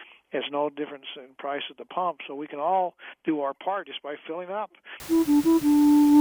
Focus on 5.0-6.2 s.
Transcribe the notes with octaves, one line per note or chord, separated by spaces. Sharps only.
E4
D4
E4
D4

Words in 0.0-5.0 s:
There's no difference in price at the pump, so we can all do our part just by filling up